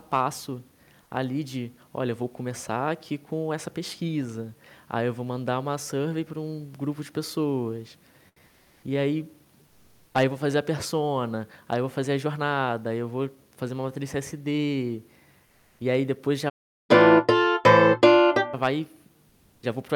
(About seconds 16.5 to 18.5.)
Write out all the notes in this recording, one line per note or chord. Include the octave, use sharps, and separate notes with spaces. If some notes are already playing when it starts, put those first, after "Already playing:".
A2 E3 D4 F4
F4 A4
A2 E3 A4 C5
D4 F4
G4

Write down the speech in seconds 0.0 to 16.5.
passo ali de, olha, vou começar aqui com essa pesquisa, aí eu vou mandar uma survey para um grupo de pessoas, e aí, aí eu vou fazer a persona, aí eu vou fazer a jornada, aí eu vou fazer uma matriz CSD, e aí depois já